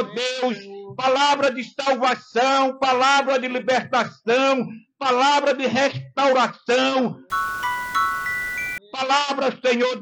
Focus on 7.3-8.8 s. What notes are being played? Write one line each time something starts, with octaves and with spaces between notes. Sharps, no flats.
C#6 E6 F#6
B5 D6 B6
C#6 E6 F#6
B6
D7